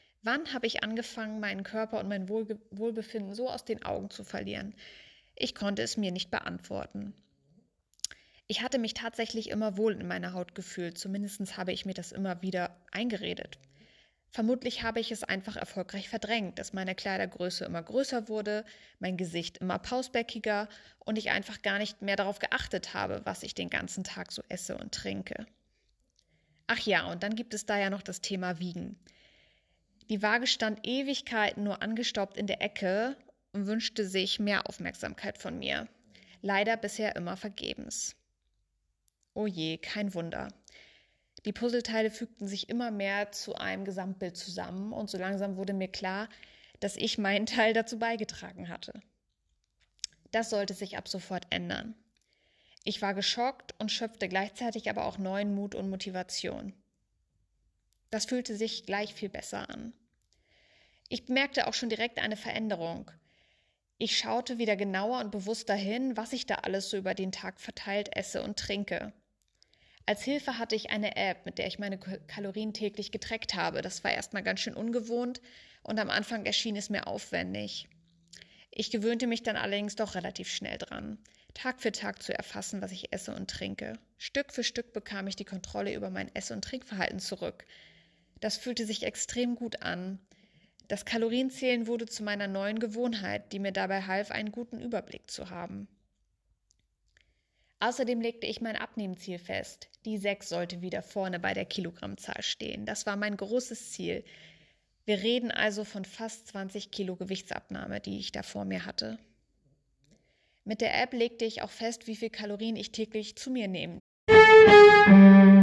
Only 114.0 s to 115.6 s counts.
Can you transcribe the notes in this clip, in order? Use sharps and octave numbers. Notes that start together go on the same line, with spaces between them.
A4
G#4
G3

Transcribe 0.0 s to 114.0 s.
Wann habe ich angefangen, meinen Körper und mein Wohlge Wohlbefinden so aus den Augen zu verlieren? Ich konnte es mir nicht beantworten. Ich hatte mich tatsächlich immer wohl in meiner Haut gefühlt, zumindest habe ich mir das immer wieder eingeredet. Vermutlich habe ich es einfach erfolgreich verdrängt, dass meine Kleidergröße immer größer wurde, mein Gesicht immer pausbäckiger und ich einfach gar nicht mehr darauf geachtet habe, was ich den ganzen Tag so esse und trinke. Ach ja, und dann gibt es da ja noch das Thema Wiegen. Die Waage stand Ewigkeiten nur angestaubt in der Ecke und wünschte sich mehr Aufmerksamkeit von mir. Leider bisher immer vergebens. Oh je, kein Wunder. Die Puzzleteile fügten sich immer mehr zu einem Gesamtbild zusammen und so langsam wurde mir klar, dass ich meinen Teil dazu beigetragen hatte. Das sollte sich ab sofort ändern. Ich war geschockt und schöpfte gleichzeitig aber auch neuen Mut und Motivation. Das fühlte sich gleich viel besser an. Ich bemerkte auch schon direkt eine Veränderung. Ich schaute wieder genauer und bewusster hin, was ich da alles so über den Tag verteilt esse und trinke. Als Hilfe hatte ich eine App, mit der ich meine Kalorien täglich getrackt habe. Das war erstmal ganz schön ungewohnt und am Anfang erschien es mir aufwendig. Ich gewöhnte mich dann allerdings doch relativ schnell dran, Tag für Tag zu erfassen, was ich esse und trinke. Stück für Stück bekam ich die Kontrolle über mein Ess- und Trinkverhalten zurück. Das fühlte sich extrem gut an. Das Kalorienzählen wurde zu meiner neuen Gewohnheit, die mir dabei half, einen guten Überblick zu haben. Außerdem legte ich mein Abnehmziel fest. Die 6 sollte wieder vorne bei der Kilogrammzahl stehen. Das war mein großes Ziel. Wir reden also von fast 20 Kilo Gewichtsabnahme, die ich da vor mir hatte. Mit der App legte ich auch fest, wie viel Kalorien ich täglich zu mir nehmen